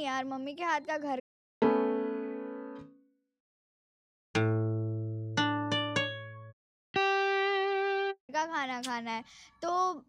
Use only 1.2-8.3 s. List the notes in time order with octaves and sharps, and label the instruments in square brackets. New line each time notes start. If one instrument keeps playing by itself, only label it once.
[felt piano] A3 B3 C#4 B4
[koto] A2
D4
D5
C#5
[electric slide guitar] G4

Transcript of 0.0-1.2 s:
यार मम्मी के हाथ का घर